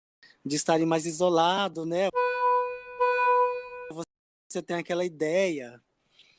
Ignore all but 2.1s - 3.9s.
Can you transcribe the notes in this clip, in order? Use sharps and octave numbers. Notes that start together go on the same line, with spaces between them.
B4
B4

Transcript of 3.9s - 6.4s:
Você tem aquela ideia,